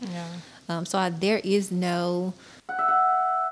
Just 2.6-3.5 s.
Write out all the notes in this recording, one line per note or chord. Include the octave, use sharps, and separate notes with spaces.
F#5
E5
F#5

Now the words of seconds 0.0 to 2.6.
Yeah. Um, so I, there is no